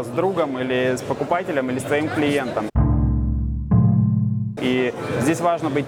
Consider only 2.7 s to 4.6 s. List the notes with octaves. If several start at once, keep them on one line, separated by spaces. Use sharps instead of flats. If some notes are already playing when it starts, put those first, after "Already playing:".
C2 A2 D3
A2 C3 F3 G#3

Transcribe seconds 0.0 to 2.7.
с другом или с покупателем или с твоим клиентом.